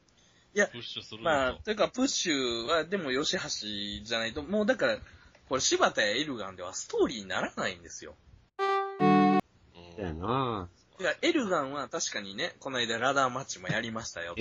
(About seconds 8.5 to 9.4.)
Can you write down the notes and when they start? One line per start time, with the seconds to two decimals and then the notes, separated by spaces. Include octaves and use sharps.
8.60 G4
9.00 D#3 G3 D4 F#4 A4